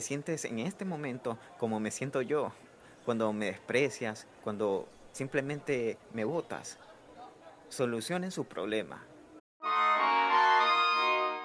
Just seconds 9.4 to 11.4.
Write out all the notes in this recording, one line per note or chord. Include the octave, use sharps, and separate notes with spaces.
A3 D#4 F#4 C6 D#6
A#3 C#4 F#4 A#5 C#6
A#3 D#4 F#4 A5 C6
A#3 F4 C6 D#6
A#3 D#4 F#4